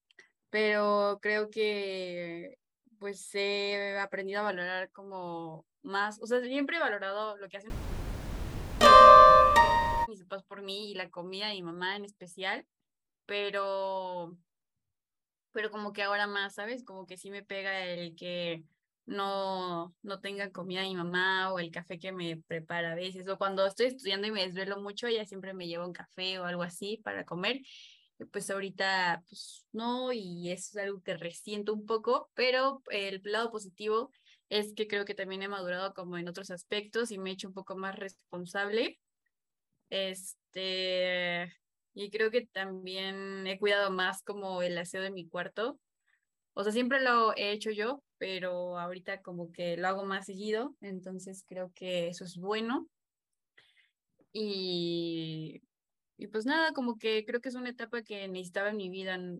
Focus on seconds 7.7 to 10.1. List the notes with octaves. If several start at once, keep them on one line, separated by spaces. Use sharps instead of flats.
C5 D5 D#5
A#5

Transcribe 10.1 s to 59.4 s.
mis papás por mí y la comida de mi mamá en especial, pero, pero como que ahora más, ¿sabes? Como que sí me pega el que no, no tenga comida mi mamá o el café que me prepara a veces, o cuando estoy estudiando y me desvelo mucho, ella siempre me lleva un café o algo así para comer. Pues ahorita, pues no, y eso es algo que resiento un poco, pero el lado positivo es que creo que también he madurado como en otros aspectos y me he hecho un poco más responsable. Este, y creo que también he cuidado más como el aseo de mi cuarto. O sea, siempre lo he hecho yo, pero ahorita como que lo hago más seguido, entonces creo que eso es bueno. Y, y pues nada, como que creo que es una etapa que necesitaba en mi vida,